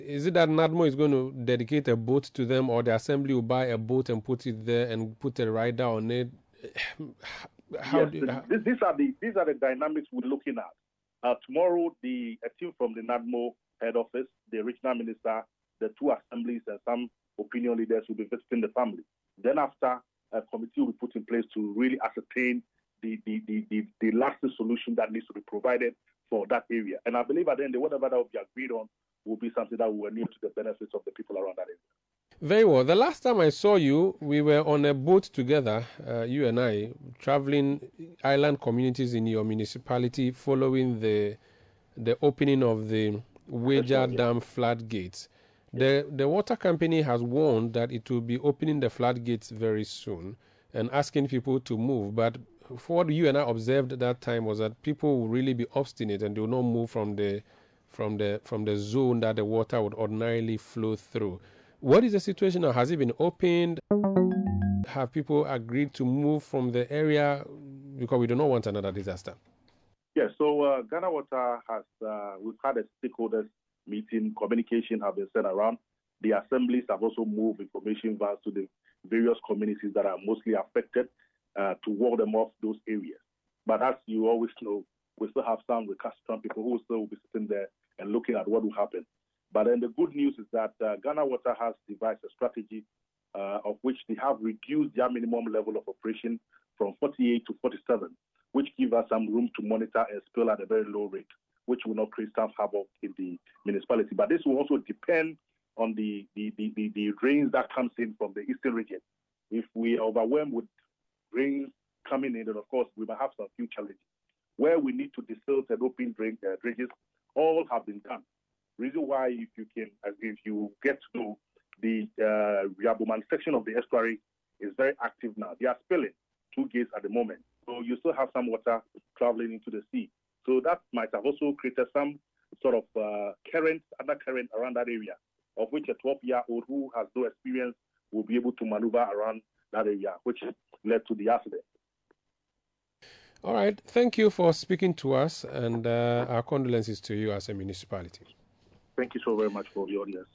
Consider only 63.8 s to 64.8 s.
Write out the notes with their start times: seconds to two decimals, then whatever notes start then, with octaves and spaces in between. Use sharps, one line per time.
63.91 G#3
64.04 G3
64.16 F#3 A#3
64.31 G3
64.47 F#2
64.62 G3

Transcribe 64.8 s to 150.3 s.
Have people agreed to move from the area because we do not want another disaster? Yes, so uh, Ghana Water has, uh, we've had a stakeholders meeting, communication have been sent around. The assemblies have also moved information vans to the various communities that are mostly affected uh, to ward them off those areas. But as you always know, we still have some recalcitrant people who still will be sitting there and looking at what will happen. But then the good news is that uh, Ghana Water has devised a strategy uh, of which they have reduced their minimum level of operation from 48 to 47, which gives us some room to monitor and spill at a very low rate, which will not create some havoc in the municipality. But this will also depend on the, the, the, the, the rains that comes in from the eastern region. If we are overwhelmed with rains coming in, and of course we might have some few challenges. Where we need to desilt and open drain, uh, dredges, all have been done. Reason why, if you can, if you get to the uh, Yabuman section of the estuary is very active now. They are spilling two gates at the moment. So you still have some water traveling into the sea. So that might have also created some sort of uh, current, undercurrent around that area, of which a 12 year old who has no experience will be able to maneuver around that area, which led to the accident. All right. Thank you for speaking to us, and uh, our condolences to you as a municipality. Thank you so very much for the audience.